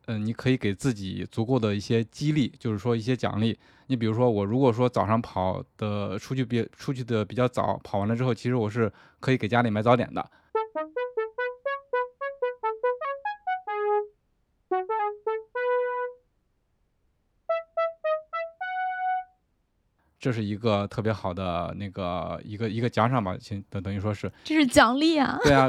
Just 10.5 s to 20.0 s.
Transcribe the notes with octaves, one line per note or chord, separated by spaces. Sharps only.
A4
D#4
B4
A4
B4
C#5
B4
C#5
B4
A4
B4
D#5
C#5
G#5
F#5
G#4
F#4
A4
G#4
A4
B4
E5
E5
D#5
E5
F#5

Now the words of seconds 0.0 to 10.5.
嗯、你可以给自己足够的一些激励，就是说一些奖励。你比如说，我如果说早上跑的出去比出去的比较早，跑完了之后，其实我是可以给家里买早点的，